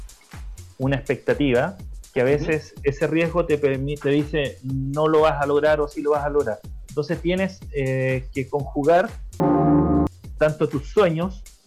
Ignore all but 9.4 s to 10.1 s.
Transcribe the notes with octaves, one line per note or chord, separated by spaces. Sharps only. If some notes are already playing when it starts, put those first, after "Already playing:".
Already playing: D#2 D3 F3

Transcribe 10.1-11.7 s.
tanto tus sueños